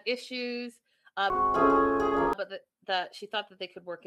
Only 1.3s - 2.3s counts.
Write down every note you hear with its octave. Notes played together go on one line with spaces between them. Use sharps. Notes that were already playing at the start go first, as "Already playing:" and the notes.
Already playing: G#3 C4 F#4
F3 A3 C#4 F4 G#4
G#4
G#4
F3 A#3 D4